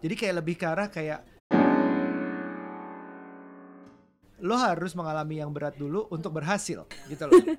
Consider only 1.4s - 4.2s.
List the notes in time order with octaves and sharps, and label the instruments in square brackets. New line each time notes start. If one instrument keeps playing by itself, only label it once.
[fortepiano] F#2 A2 G#3 B3 C#4 D4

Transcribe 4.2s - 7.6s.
lo harus mengalami yang berat dulu untuk berhasil gitu loh.